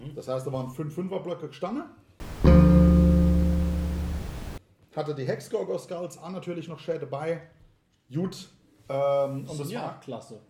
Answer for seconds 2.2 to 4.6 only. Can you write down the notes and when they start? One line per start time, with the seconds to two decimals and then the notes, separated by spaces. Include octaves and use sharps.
2.44 D2 F3